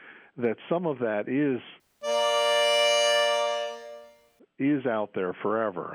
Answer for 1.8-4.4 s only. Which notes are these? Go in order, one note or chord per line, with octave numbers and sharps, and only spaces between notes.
A#3 D5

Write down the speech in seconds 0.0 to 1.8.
that some of that is